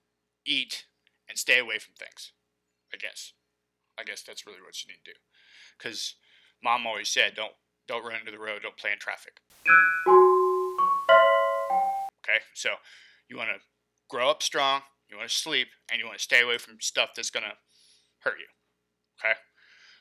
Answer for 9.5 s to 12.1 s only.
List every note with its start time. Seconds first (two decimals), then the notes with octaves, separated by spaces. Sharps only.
9.66 E6 F#6 G#6 D7 D#7
10.06 F#4 G#5 C6
10.78 C#6
11.09 C#5 E5 C6 F6 B6 F#7
11.70 G5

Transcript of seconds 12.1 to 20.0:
Okay? So you want to grow up strong, you want to sleep, and you want to stay away from stuff that's to hurt you. Okay?